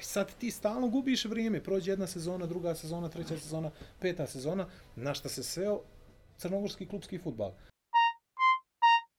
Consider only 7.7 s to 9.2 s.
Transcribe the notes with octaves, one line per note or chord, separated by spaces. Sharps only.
A#5
C6
A#5